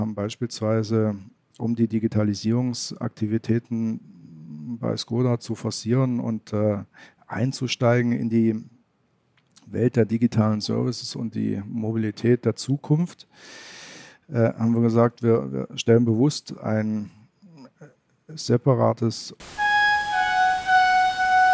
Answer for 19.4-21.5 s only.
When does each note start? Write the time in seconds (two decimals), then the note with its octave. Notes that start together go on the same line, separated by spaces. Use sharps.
19.59 G#5
20.12 F#5
20.67 F#5
21.19 F#5